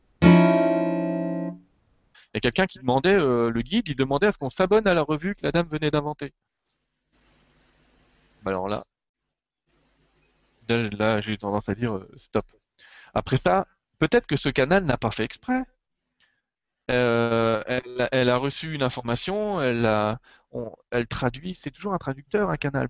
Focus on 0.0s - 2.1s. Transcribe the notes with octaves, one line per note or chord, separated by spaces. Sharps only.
F3 C#4 D#4 E4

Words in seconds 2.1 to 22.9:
Il y a quelqu'un qui demandait, euh, le guide, il demandait à ce qu'on s'abonne à la revue que la dame venait d'inventer. Bah alors là, là, là j'ai tendance à dire euh, stop. Après ça, peut-être que ce canal n'a pas fait exprès. Euh, elle, a reçu une information, elle, traduit, c'est toujours un traducteur, un canal.